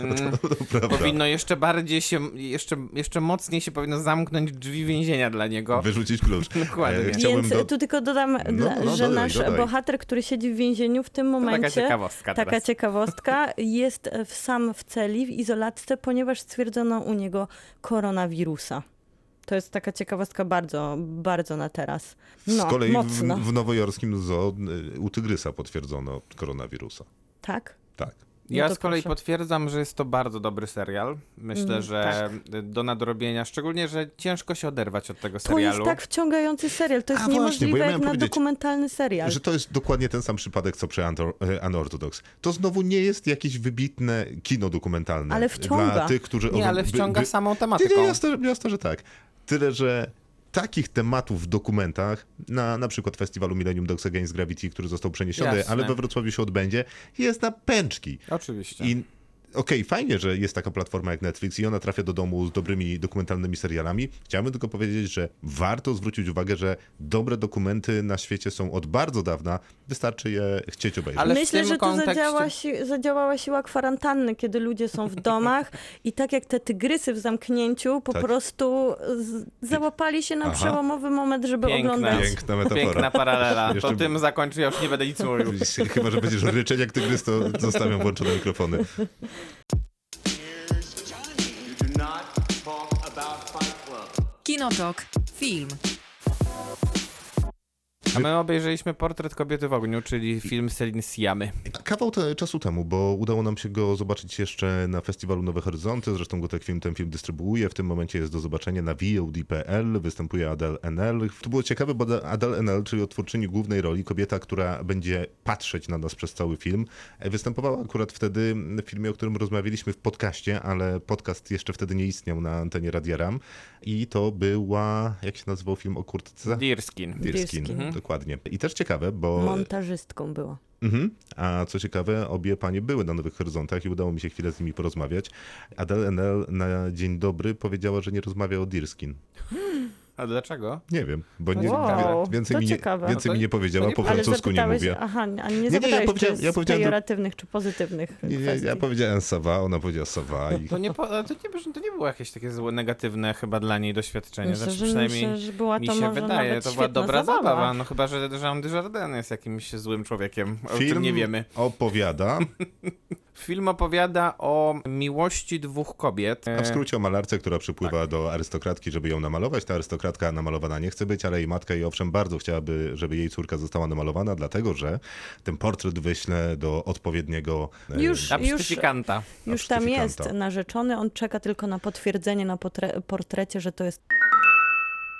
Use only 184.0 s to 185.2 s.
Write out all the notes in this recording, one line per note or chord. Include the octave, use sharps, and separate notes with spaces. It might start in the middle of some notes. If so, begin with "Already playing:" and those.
A#6
F#6
E6
E7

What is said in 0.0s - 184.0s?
Mm, prawda. Powinno jeszcze bardziej się, jeszcze, jeszcze mocniej się powinno zamknąć drzwi więzienia dla niego. Wyrzucić klucz. Dokładnie. E, Więc do... tu tylko dodam, No, dla- no, że dodaj, nasz dodaj. bohater, który siedzi w więzieniu w tym To taka momencie, ciekawostka taka teraz. ciekawostka, jest w, sam w celi, w izolatce, ponieważ stwierdzono u niego koronawirusa. To jest taka ciekawostka bardzo, bardzo na teraz. No, Z kolei w, mocno. w nowojorskim zoo y, u tygrysa potwierdzono koronawirusa. Tak? Tak. Ja No to z kolei proszę. potwierdzam, że jest to bardzo dobry serial. Myślę, Mm, że do nadrobienia, szczególnie, że ciężko się oderwać od tego To serialu. jest tak wciągający serial. To jest A właśnie, niemożliwe ja jak na dokumentalny serial. Że to jest dokładnie ten sam przypadek, co przy Antor- e, Unorthodox. To znowu nie jest jakieś wybitne kino dokumentalne. Ale wciąga. Dla tych, którzy... Nie, ale by- wciąga by- samą Nie, tematyką. nie, jasne, jasne, że tak. Tyle, że takich tematów w dokumentach, na, na przykład festiwalu Millennium Dogs Against Gravity, który został przeniesiony, Jasne. ale we Wrocławiu się odbędzie, jest na pęczki. Oczywiście. I okej, fajnie, że jest taka platforma jak Netflix i ona trafia do domu z dobrymi dokumentalnymi serialami. Chciałbym tylko powiedzieć, że warto zwrócić uwagę, że dobre dokumenty na świecie są od bardzo dawna. Wystarczy je chcieć obejrzeć. Ale Myślę, że tu kontekście- zadziała si- zadziałała siła kwarantanny, kiedy ludzie są w domach i tak jak te tygrysy w zamknięciu, po Tak. prostu z- załapali się na Aha. przełomowy moment, żeby Piękna. oglądać. Piękna metafora. Piękna paralela. Jeszcze- To tym zakończę, ja już nie będę nic mówił. Chyba, że będziesz ryczeć jak tygrys, to zostawiam włączone mikrofony. Kinotok. Film. A my obejrzeliśmy Portret kobiety w ogniu, czyli film Celine Siamy. Kawał te, czasu temu, bo udało nam się go zobaczyć jeszcze na festiwalu Nowe Horyzonty. Zresztą go ten film, ten film dystrybuuje. W tym momencie jest do zobaczenia na VOD.pl. Występuje Adele NL. To było ciekawe, bo Adele NL, czyli odtwórczyni głównej roli, kobieta, która będzie patrzeć na nas przez cały film, występowała akurat wtedy w filmie, o którym rozmawialiśmy w podcaście, ale podcast jeszcze wtedy nie istniał na antenie Radia Ram. I to była, jak się nazywał film o kurtce? Deerskin. Deerskin. Deerskin. Dokładnie. I też ciekawe, bo... Montażystką była. Mhm. A co ciekawe, obie panie były na Nowych Horyzontach i udało mi się chwilę z nimi porozmawiać. Adele NL na dzień dobry powiedziała, że nie rozmawia o Deerskin. A dlaczego? Nie wiem, bo nie, Wow, więcej, mi nie, więcej No to- mi nie powiedziała, nie- po francusku nie mówię. Aha, a nie nie, zapytałeś, ja powiedziałem- czy ja powiedziałem pejoratywnych czy pozytywnych Nie, nie, ja powiedziałem Sawa, ona powiedziała Sawa i To nie, to, nie, to nie było jakieś takie złe, negatywne chyba dla niej doświadczenie. Myślę, znaczy że, przynajmniej myślę, że była mi to się może wydaje, to była dobra zabawa. zabawa. No chyba, że Jean Dujardin jest jakimś złym człowiekiem, o film czym nie wiemy. opowiada, Film opowiada o miłości dwóch kobiet. a w skrócie o malarce, która przypływa do arystokratki, żeby ją namalować. Ta arystokratka namalowana nie chce być, ale jej matka i owszem bardzo chciałaby, żeby jej córka została namalowana, dlatego że ten portret wyśle do odpowiedniego... e, Już- Absztyfikanta. Już tam jest narzeczony, on czeka tylko na potwierdzenie na potre- portrecie, że to jest